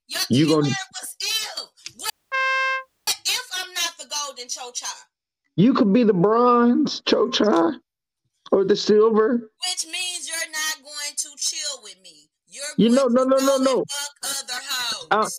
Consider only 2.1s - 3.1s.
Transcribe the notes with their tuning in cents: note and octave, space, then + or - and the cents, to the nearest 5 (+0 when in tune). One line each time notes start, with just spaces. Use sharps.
C5 +15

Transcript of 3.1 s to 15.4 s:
ill golden chocha. You could be the bronze chocha or the silver. Which means you're not going to chill with me. You're you know, no, no, no, no. Other hoes.